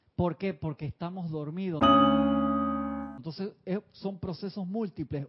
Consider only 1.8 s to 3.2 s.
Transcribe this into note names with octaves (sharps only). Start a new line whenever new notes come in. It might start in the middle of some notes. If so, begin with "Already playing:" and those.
D2 C#4 D#6 F#7